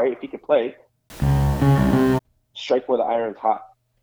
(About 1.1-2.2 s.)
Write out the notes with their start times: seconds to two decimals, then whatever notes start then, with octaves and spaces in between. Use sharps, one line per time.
1.22 C#2
1.62 C#3
1.78 C2
1.93 C3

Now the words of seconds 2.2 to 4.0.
strike where the iron's hot.